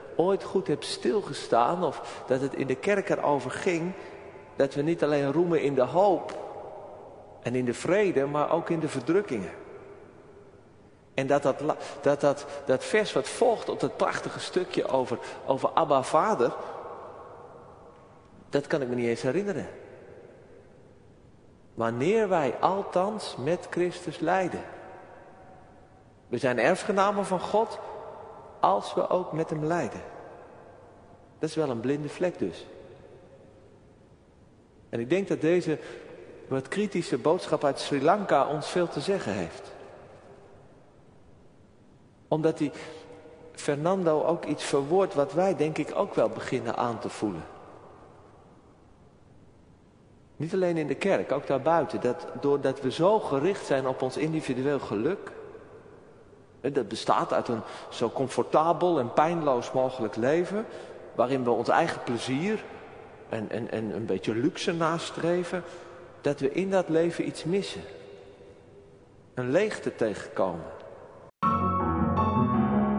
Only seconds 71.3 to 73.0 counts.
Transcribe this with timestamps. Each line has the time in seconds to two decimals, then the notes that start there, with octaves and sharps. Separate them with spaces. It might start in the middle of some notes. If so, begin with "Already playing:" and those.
71.43 F#1 C#6 E6
71.61 F#3
71.80 E2
71.98 F#1
72.16 G#3 A5 C#6
72.36 B2
72.54 C#2
72.72 G#3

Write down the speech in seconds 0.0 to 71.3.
ooit goed heb stilgestaan of dat het in de kerk erover ging dat we niet alleen roemen in de hoop en in de vrede, maar ook in de verdrukkingen. En dat dat, dat, dat, vers wat volgt op dat prachtige stukje over, over Abba Vader, dat kan ik me niet eens herinneren. Wanneer wij althans met Christus lijden. We zijn erfgenamen van God als we ook met hem lijden. Dat is wel een blinde vlek dus. En ik denk dat deze wat kritische boodschap uit Sri Lanka ons veel te zeggen heeft. Omdat die Fernando ook iets verwoordt wat wij denk ik ook wel beginnen aan te voelen. Niet alleen in de kerk, ook daarbuiten. Dat doordat we zo gericht zijn op ons individueel geluk. Dat bestaat uit een zo comfortabel en pijnloos mogelijk leven. Waarin we ons eigen plezier en, en, en een beetje luxe nastreven. Dat we in dat leven iets missen. Een leegte tegenkomen.